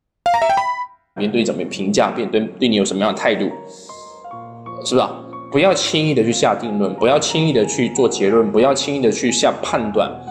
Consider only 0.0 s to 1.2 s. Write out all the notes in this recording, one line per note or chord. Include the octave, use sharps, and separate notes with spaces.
F5
A#5
E5
G5
B5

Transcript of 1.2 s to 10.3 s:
别人对你怎么评价？别人对对你有什么样的态度？是吧？不要轻易的去下定论，不要轻易的去做结论，不要轻易的去下判断。